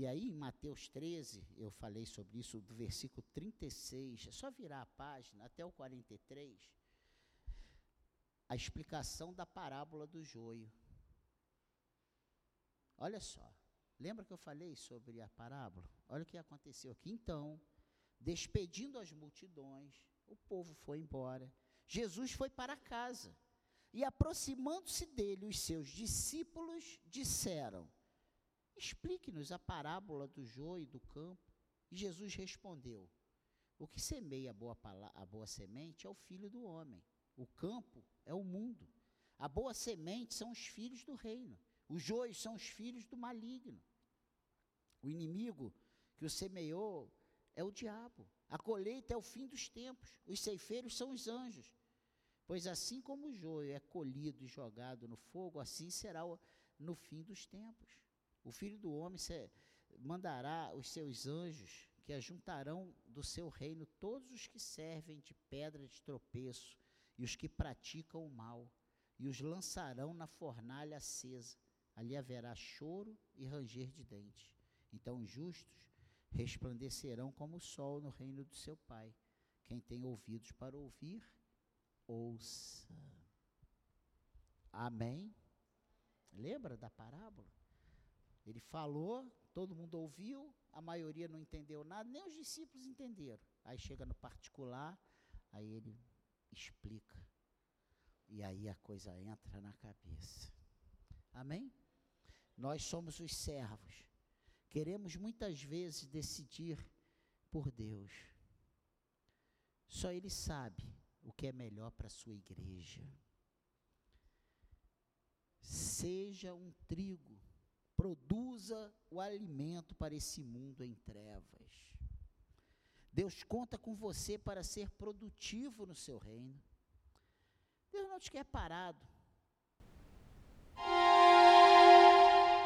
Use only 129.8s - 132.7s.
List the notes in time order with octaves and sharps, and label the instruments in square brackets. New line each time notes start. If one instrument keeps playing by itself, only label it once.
[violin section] F4 G4 F5 G#5 A#5 C6